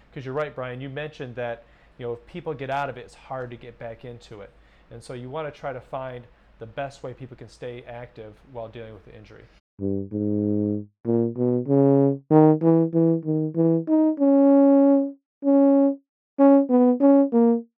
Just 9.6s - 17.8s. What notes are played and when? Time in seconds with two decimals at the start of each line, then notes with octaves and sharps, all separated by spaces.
9.80 G2
10.12 G#2
11.06 A#2
11.37 B2
11.68 C#3
12.30 D#3
12.62 E3
12.94 E3
13.25 D#3
13.56 E3
13.88 D#4
14.20 C#4
15.44 C#4
16.39 C#4
16.70 B3
17.01 C#4
17.33 A#3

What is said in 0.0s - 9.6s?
Because you're right, Brian, you mentioned that you know, if people get out of it, it's hard to get back into it. And so you want to try to find the best way people can stay active while dealing with the injury.